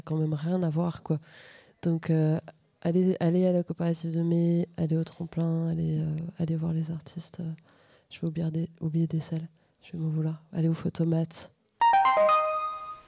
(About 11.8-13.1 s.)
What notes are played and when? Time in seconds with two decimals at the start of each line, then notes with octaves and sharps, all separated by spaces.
11.81 A#5
11.93 G5
12.05 C6
12.17 D#5
12.29 D#6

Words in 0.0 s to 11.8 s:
quand même rien à voir, quoi. Donc, euh, allez, allez à la coopérative de mai, allez au tremplin, allez, euh, voir les artistes. je vais oublier des, oublier des salles, je vais m'en vouloir. Allez au photomates.